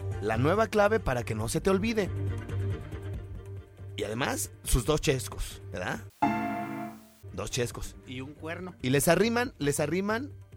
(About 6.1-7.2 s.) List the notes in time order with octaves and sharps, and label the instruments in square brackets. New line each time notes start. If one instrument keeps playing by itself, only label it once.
[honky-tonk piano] C#2 A2 F5 A5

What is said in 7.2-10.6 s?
Dos chescos. Y un cuerno. Y les arriman, les arriman,